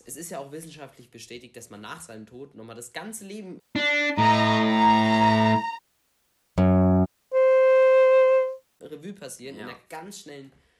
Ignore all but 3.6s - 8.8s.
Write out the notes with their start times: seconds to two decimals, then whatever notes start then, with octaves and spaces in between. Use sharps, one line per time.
3.76 D4
4.18 A2 D#5 A#5
4.68 A#5
6.58 F#2
7.34 C5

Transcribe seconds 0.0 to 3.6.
Es ist ja auch wissenschaftlich bestätigt, dass man nach seinem Tod nochmal das ganze Leben